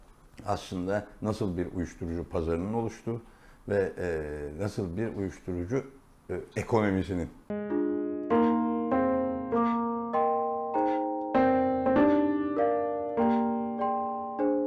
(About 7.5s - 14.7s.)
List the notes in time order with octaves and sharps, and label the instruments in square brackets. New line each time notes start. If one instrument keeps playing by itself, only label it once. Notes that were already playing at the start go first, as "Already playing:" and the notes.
Already playing: [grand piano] G#3
[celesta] D4 F4 G#4
[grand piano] A#3 [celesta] D#4 A#4 F5 C6
[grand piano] C4 [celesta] G#4 C5 F5 C6
[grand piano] A#3 [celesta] A#4 F5 A#5 D6
[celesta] A#4 D#5 G5 C6
D#4 G#4 C5 G5 A#5
[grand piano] C4 [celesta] A#4 D5 G5
[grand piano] C4
[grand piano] D4 [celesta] D#4 G4 D5
[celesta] A#4 D5 F5
[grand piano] A#3 [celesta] G4 D5 G5 C6
[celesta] G#4 D5 G5 C6
D4 G#4 C5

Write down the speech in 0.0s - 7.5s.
aslında nasıl bir uyuşturucu pazarının oluştuğu ve e, nasıl bir uyuşturucu e, ekonomisinin